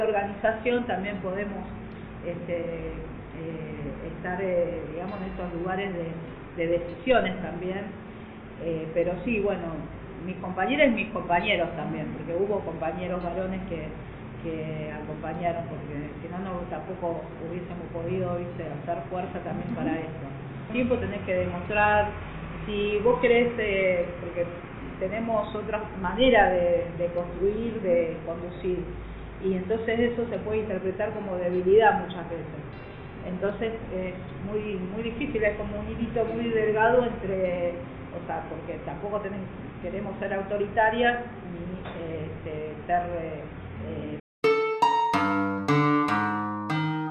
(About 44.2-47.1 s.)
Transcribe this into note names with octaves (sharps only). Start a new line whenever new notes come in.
A4
A#5
G2
D3
G#2
D#3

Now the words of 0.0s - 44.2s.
organización, también podemos este, eh, estar, eh, digamos, en estos lugares de, decisiones también. Eh, pero sí, bueno, mis compañeras y mis compañeros también, porque hubo compañeros varones que, que acompañaron, porque si no, no tampoco hubiésemos podido ¿viste? hacer fuerza también para esto. Tiempo tenés que demostrar, si vos querés, porque tenemos otra manera de, de construir, de conducir, y entonces eso se puede interpretar como debilidad muchas veces. Entonces es muy muy difícil, es como un hilito muy delgado entre, o sea, porque tampoco tenemos, queremos ser autoritarias ni este, ser, eh,